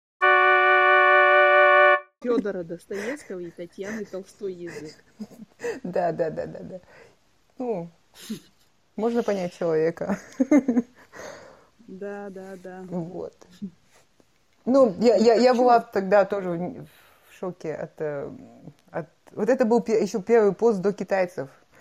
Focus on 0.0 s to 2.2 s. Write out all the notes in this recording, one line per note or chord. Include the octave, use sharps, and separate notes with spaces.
F#4 D5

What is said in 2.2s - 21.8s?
Федора Достоевского и Татьяны Толстой язык. Да, да, да, да, да. Ну, можно понять человека. Да, да, да. Вот. Ну, я, я, я была тогда тоже в шоке от, э, от... Вот это был еще первый пост до китайцев.